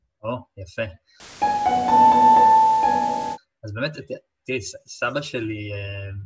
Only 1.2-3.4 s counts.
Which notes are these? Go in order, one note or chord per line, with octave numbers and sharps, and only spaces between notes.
G#5
F#5
A5
A5
A5
G#5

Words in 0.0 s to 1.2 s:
או, יפה.